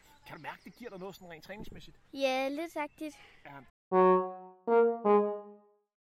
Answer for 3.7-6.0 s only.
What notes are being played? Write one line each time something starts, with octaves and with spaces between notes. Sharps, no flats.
F#3
A#3
G#3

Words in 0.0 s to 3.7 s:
Kan du mærke, det giver dig noget sådan rent træningsmæssigt? Ja, lidt sagtigt. Ja.